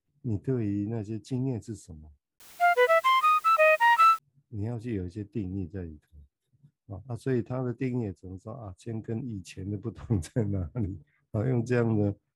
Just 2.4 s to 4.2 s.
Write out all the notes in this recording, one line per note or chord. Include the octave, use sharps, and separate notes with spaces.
F5
B4
E5
C6
D#6
E6
D#5
A#5
E6